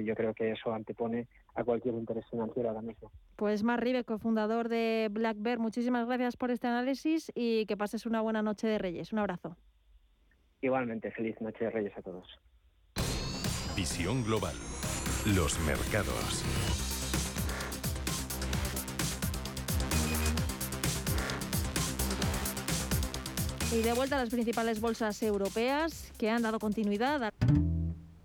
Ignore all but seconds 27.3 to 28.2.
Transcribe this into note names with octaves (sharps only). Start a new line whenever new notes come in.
B2
D3
E2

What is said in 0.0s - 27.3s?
yo creo que eso antepone a cualquier interés financiero ahora mismo. Pues Mar Ribe, cofundador de Black Bear, muchísimas gracias por este análisis y que pases una buena noche de Reyes. Un abrazo. Igualmente, feliz noche de Reyes a todos. Visión Global. Los mercados. Y de vuelta a las principales bolsas europeas que han dado continuidad a